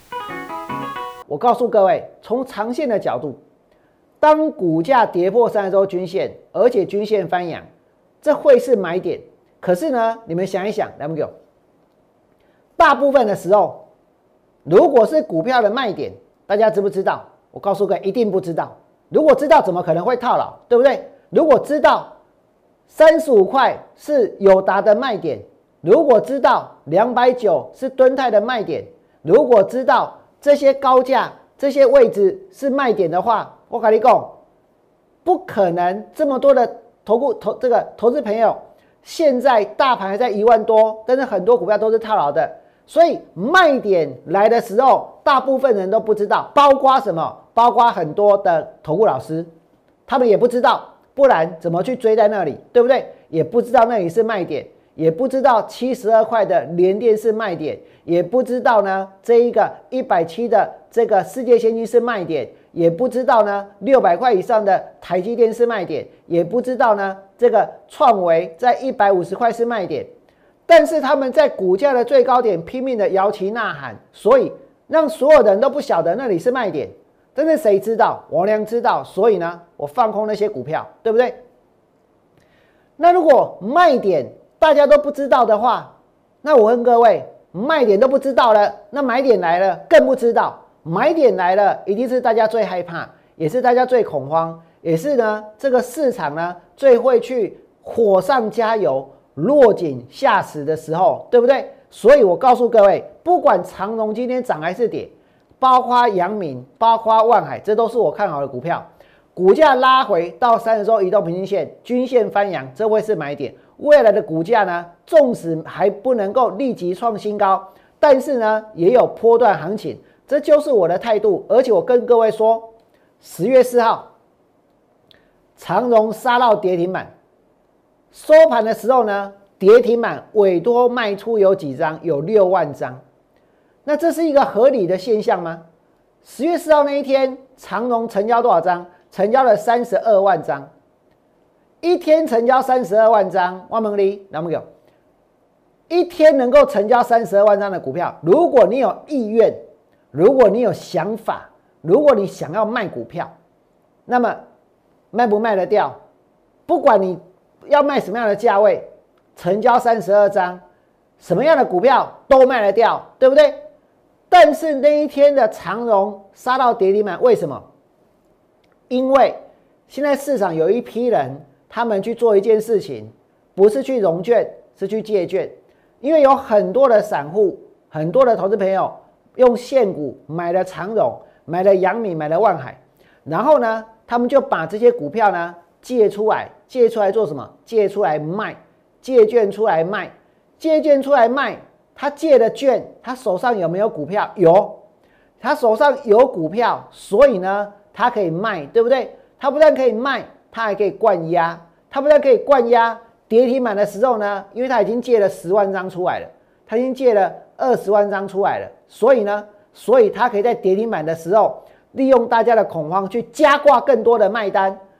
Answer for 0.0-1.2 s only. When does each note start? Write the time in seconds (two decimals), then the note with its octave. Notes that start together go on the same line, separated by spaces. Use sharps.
0.12 B4
0.20 G#4
0.28 E3 C#4 F#4
0.49 E4 G#4
0.69 C#3 G#3 B3 F#4 B4
0.81 G#4 C#5
0.96 F#4 B4